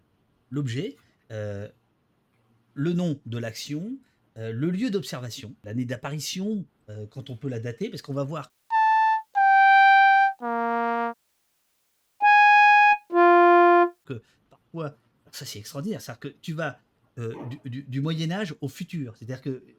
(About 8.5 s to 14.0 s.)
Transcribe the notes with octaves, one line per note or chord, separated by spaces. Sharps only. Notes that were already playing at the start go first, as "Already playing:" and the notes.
A5
G5
A#3
G#5
F4